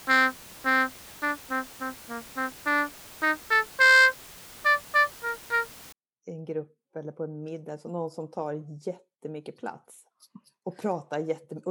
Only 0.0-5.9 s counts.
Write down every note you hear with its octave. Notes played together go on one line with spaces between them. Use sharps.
C4
C4
D4
C4
C4
A#3
C4
D4
D#4
A4
C5
D5
D5
A#4
A#4